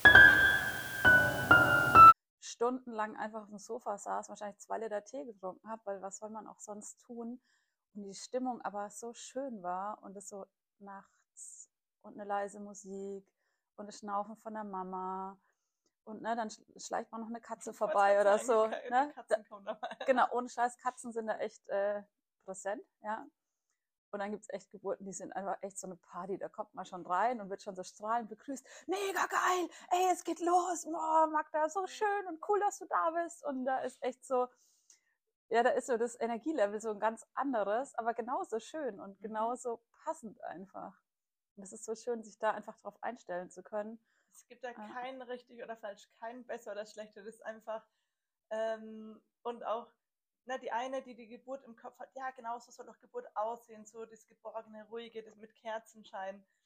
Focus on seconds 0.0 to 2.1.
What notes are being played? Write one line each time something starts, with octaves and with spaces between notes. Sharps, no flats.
G#6
G6
F#6
F6
E6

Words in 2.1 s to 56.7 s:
stundenlang einfach auf dem Sofa saß, wahrscheinlich zwei Liter Tee getrunken habe, weil was soll man auch sonst tun? Und die Stimmung aber so schön war und es so nachts und eine leise Musik und das Schnaufen von der Mama und ne, dann schleicht man noch eine Katze vorbei oder so. Ne? Katzen kommen dabei. Genau, ohne Scheiß, Katzen sind da echt äh, präsent, ja. Und dann gibt's echt Geburten, die sind einfach echt so eine Party. Da kommt man schon rein und wird schon so strahlend begrüßt. Mega geil! Ey, es geht los! Oh, Magda, so schön und cool, dass du da bist. Und da ist echt so, ja, da ist so das Energielevel so ein ganz anderes, aber genauso schön und mhm. genauso passend einfach. Und es ist so schön, sich da einfach drauf einstellen zu können. Es gibt da ah. kein richtig oder falsch, kein besser oder schlechter. Das ist einfach, ähm, und auch, na, die eine, die die Geburt im Kopf hat, ja, genau so soll doch Geburt aussehen, so das geborgene, ruhige, das mit Kerzenschein.